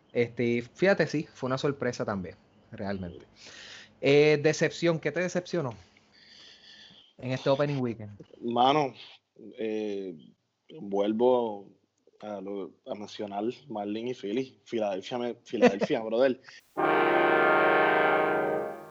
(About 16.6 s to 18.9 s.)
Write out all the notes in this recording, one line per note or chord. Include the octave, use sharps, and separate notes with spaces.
C#2 F#2 D#3 F4 G4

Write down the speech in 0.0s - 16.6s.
Este, fíjate, sí, fue una sorpresa también, realmente. Eh, decepción, ¿qué te decepcionó en este opening weekend? Mano, eh, vuelvo a, lo, a, mencionar Marlin y Philly, Filadelfia, Filadelfia, brother.